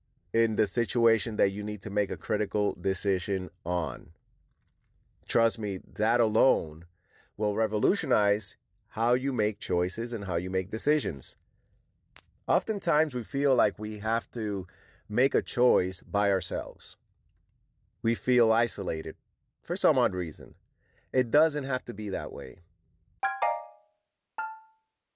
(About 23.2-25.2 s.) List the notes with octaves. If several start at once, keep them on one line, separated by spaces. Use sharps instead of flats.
G5 C6 F6 G#6
D5 D#5 F5 G#5 A#5 D6
A5 F6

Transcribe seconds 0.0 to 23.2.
in the situation that you need to make a critical decision on. Trust me, that alone will revolutionize how you make choices and how you make decisions. Oftentimes, we feel like we have to make a choice by ourselves. We feel isolated for some odd reason. It doesn't have to be that way.